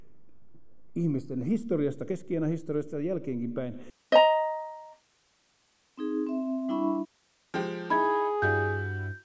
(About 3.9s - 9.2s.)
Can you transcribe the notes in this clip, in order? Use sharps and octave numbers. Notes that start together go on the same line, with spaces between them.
D#5 A#5
C4 D#4 G#4
C4 E5
G3 D4 E4 E5 B5 C#6
F3 G#3 G4
D#4 E4 G#4 B5 G#6
G2 G3 E4 F#4 G6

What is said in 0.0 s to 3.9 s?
ihmisten historiasta, keskienä historiasta ja jälkeenkin päin,